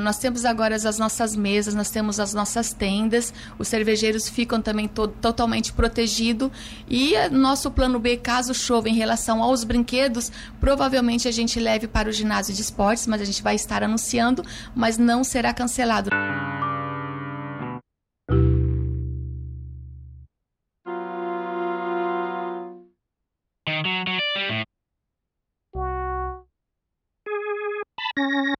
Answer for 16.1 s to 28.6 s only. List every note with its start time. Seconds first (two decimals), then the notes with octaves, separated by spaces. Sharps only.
16.11 G2 A4 F#6
16.29 C#3
16.62 D6
17.59 D2 B2
18.29 D2 B2 F#3 E4 G4
20.87 F#3 B3 F4
23.67 D#3
23.85 F#3
24.07 F#3
24.19 D5
24.36 G3
24.49 A2
25.75 C2 F#4
27.26 G#4
27.98 A5 B5
28.17 C#4 A#6